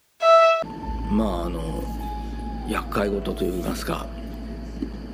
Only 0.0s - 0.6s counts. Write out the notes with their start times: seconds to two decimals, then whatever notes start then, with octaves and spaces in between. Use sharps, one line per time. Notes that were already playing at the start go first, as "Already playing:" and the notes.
0.22 E5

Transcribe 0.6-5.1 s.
まああの厄介事といいますか。